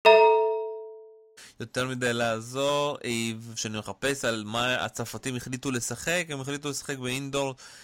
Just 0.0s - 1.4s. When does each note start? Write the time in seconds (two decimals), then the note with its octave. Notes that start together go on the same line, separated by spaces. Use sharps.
0.05 A4 E5 A#5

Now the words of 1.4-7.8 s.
יותר מדי לעזור. אה, וכשאני מחפש על מה הצרפתים החליטו לשחק, הם החליטו לשחק באינדור.